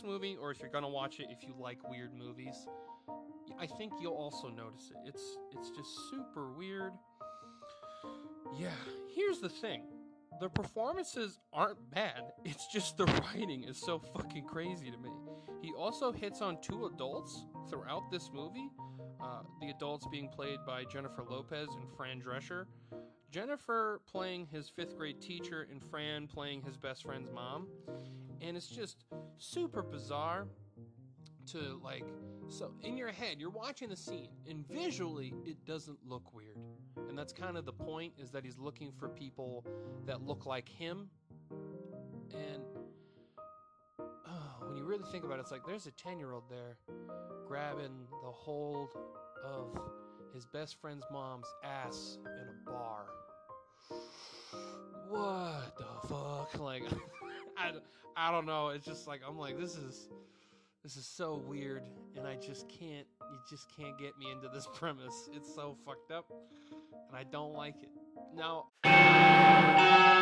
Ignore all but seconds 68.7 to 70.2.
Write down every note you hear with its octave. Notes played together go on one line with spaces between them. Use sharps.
D#3 F3 F#3 G5 C#7 D#7 E7
F#4 A#5 E7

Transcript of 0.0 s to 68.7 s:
movie or if you're gonna watch it, if you like weird movies, I think you'll also notice it. It's it's just super weird. Yeah, here's the thing. The performances aren't bad. It's just the writing is so fucking crazy to me. He also hits on two adults throughout this movie. Uh, the adults being played by Jennifer Lopez and Fran Drescher. Jennifer playing his fifth grade teacher and Fran playing his best friend's mom. And it's just super bizarre to like so in your head you're watching the scene and visually it doesn't look weird and that's kind of the point is that he's looking for people that look like him and oh, when you really think about it it's like there's a 10 year old there grabbing the hold of his best friend's mom's ass in a bar. What the fuck? Like I, I don't know. It's just like i'm like this is this is so weird and i just can't you just can't get me into this premise. It's so fucked up and i don't like it. Now